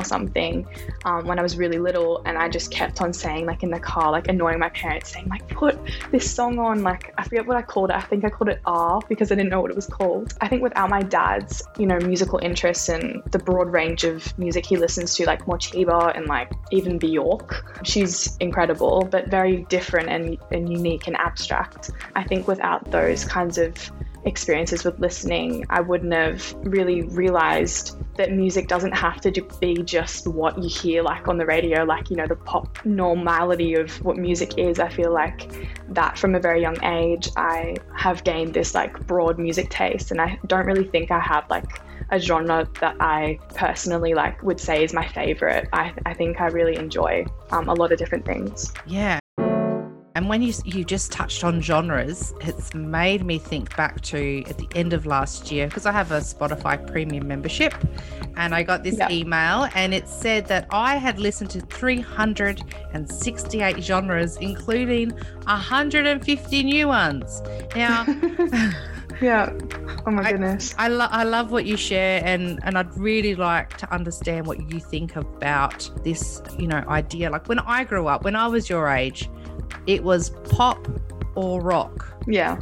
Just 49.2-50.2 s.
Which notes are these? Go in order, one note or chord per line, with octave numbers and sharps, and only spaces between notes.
D#3 F#3 A3 C4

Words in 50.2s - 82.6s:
and when you you just touched on genres, it's made me think back to at the end of last year because I have a Spotify premium membership, and I got this yep. email and it said that I had listened to 368 genres, including 150 new ones. Now. Yeah. Oh my goodness. I, lo- I love what you share, and and I'd really like to understand what you think about this, you know, idea. Like when I grew up, when I was your age, it was pop or rock. Yeah.